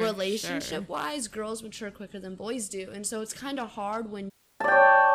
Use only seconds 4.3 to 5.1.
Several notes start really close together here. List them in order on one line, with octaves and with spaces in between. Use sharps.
A5 D5 G5 C#5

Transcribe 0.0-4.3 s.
relationship wise girls mature quicker than boys do and so it's kind of hard when